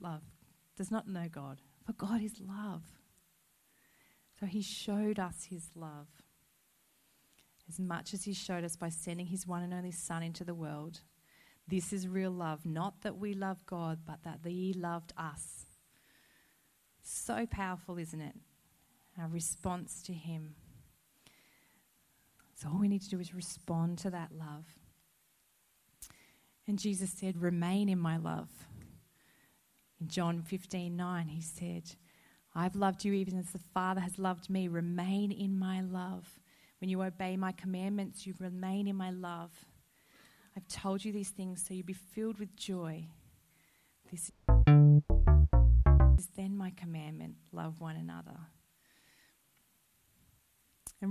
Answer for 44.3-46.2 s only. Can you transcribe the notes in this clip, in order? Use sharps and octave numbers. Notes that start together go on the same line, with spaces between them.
A1
D3
D1
D2
A#1
C#2
C2